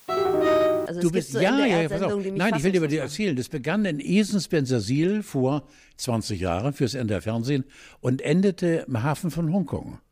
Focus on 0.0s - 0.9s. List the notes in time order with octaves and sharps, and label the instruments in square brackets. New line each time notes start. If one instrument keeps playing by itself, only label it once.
[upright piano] F#4 [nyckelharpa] E5
[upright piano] G4
F#4
D#4
[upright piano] E4 [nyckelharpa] D#5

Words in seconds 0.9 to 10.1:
Also Du es bist, so ja, ja, ja, pass auf. NDR-Sendungen, die mich Nein, ich will dir aber dir erzählen. Das begann in Esens-Bensersiel vor 20 Jahren fürs NDR Fernsehen und endete im Hafen von Hongkong.